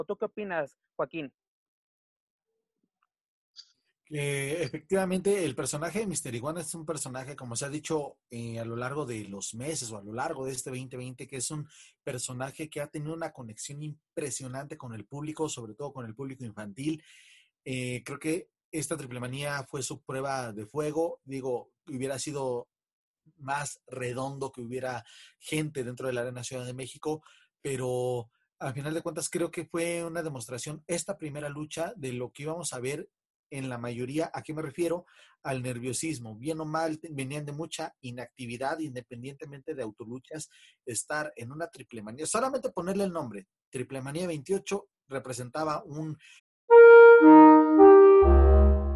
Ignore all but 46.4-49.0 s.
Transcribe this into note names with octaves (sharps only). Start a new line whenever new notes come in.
A#4
D#4
G4
C#2